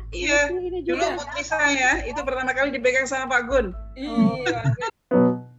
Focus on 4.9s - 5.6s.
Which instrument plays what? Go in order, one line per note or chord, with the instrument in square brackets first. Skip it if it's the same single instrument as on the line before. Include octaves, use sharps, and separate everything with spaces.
[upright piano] B2 F#3 B3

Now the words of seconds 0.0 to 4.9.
Iya. Dulu putri saya itu pertama kali dipegang sama Pak Gun. Iya.